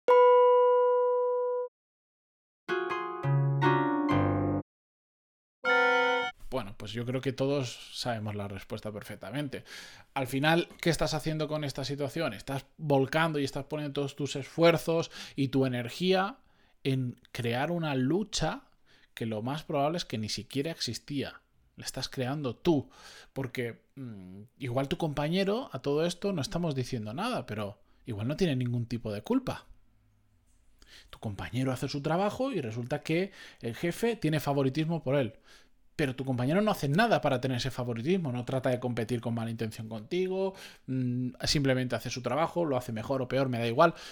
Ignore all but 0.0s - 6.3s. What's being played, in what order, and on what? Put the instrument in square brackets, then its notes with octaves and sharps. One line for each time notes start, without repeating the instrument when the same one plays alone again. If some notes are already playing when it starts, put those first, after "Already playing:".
[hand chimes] B4 B5
[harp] F4 F#4 G#4
G#4 C6
C#3
C#4 D4 F4 F#4 A#5
G1 C4 C6
[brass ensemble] C4 A#5 [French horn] B4 [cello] F#5 [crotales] F6 A6